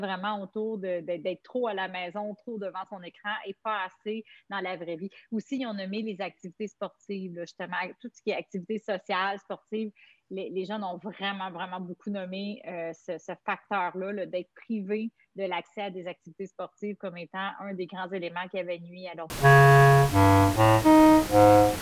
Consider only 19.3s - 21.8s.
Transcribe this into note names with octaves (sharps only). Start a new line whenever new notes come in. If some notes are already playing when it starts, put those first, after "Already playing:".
C#3
G2
A2
D#4
G#2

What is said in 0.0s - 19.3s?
vraiment autour d'être trop à la maison, trop devant son écran et pas assez dans la vraie vie. Aussi, ils ont nommé les activités sportives, justement, tout ce qui est activités sociales, sportives. Les, les jeunes ont vraiment, vraiment beaucoup nommé euh, ce, facteur-là, d'être privé de l'accès à des activités sportives comme étant un des grands éléments qui avait nuit à leur